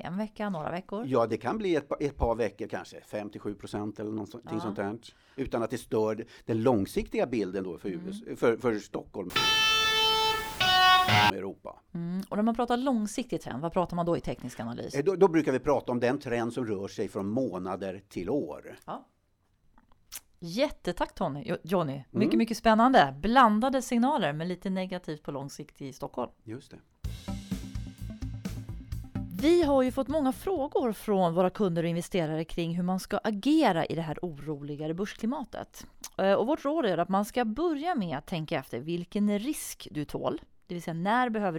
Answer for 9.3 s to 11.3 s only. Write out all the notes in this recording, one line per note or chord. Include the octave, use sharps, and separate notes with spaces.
A4
F#4
G#2